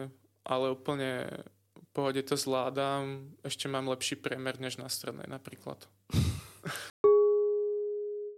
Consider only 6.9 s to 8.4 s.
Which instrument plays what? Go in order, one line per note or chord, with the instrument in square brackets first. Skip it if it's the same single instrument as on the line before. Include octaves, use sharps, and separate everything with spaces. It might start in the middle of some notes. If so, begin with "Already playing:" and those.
[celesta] G#4